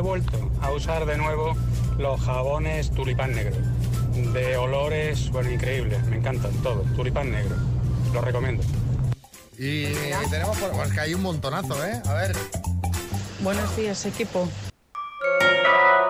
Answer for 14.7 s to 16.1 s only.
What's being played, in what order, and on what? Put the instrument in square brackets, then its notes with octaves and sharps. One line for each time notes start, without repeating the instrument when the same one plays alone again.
[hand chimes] D6
[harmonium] F3 C#5 [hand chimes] F6 C#7
[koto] A#4 [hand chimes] D5 A#5
[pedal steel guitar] F#4 B4 E5 [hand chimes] D6 D#6